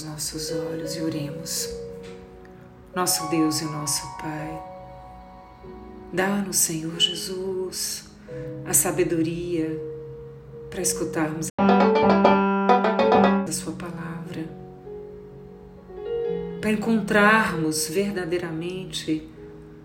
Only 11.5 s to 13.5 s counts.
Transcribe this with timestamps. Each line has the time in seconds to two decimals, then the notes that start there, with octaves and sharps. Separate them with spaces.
11.58 G3
11.69 B3
11.80 A3 C#4
11.95 D4
12.03 G3
12.10 E4
12.24 G3 D4
12.69 B3
12.84 A3
12.99 A3 C#4
13.12 G3 B3
13.24 C#4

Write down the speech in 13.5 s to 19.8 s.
a Sua palavra para encontrarmos verdadeiramente